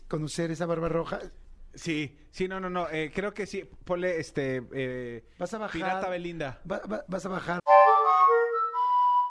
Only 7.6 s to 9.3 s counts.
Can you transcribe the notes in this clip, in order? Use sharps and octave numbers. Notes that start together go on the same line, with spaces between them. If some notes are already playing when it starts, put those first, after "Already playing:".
D5 G5 A5 C6
A4 D6
F#5 C#6 D#6
A#4
E6
B5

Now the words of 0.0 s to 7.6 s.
conocer esa Barbarroja? Sí, sí, no, no, no. eh, creo que sí. Ponle este. eh, Vas a bajar. Pirata Belinda. Va- va- vas a bajar